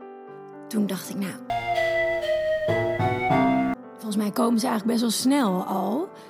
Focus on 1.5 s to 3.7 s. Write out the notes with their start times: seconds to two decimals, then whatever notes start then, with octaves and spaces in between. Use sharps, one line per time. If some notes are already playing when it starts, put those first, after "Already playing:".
Already playing: A#2 F5
1.75 E5
2.21 D#5
2.68 A#2 E5
2.99 B2 F#5
3.30 C2 C3 F5